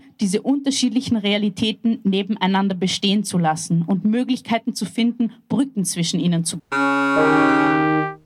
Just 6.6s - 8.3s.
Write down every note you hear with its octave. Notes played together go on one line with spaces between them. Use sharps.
C#3 C#4
D#3 G4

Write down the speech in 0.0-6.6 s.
diese unterschiedlichen Realitäten nebeneinander bestehen zu lassen und Möglichkeiten zu finden, Brücken zwischen ihnen zu